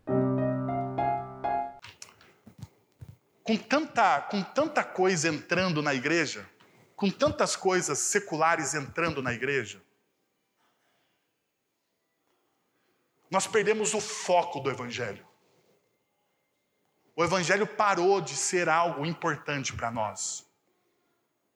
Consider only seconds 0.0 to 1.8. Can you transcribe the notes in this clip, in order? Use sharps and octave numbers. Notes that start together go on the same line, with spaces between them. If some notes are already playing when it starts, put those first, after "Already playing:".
C3 G3 D#5
D#5
F5
F5 G#5
F5 G#5